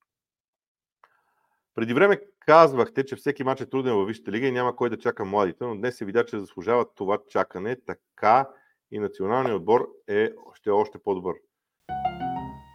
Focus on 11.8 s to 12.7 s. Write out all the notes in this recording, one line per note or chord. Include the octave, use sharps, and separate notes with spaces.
C#2 F#5
F3 F5
C3 F#5
C#2 A#5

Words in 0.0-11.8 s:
Преди време Казвахте, че всеки мач е труден във Висшата лига и няма кой да чака младите, но днес се видя, че заслужават това чакане. Така и националният отбор е ще е още по-добър.